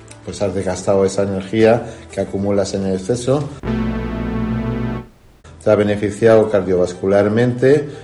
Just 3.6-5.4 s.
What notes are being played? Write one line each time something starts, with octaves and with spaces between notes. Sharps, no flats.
A#1 B2 A3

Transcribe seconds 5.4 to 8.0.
te ha beneficiado cardiovascularmente